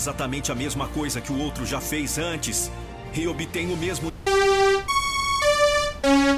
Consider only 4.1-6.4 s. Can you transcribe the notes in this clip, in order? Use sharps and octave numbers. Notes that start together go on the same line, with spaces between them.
G4
C#6
D5
C#4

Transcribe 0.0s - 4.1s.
exatamente a mesma coisa que o outro já fez antes e obtenha o mesmo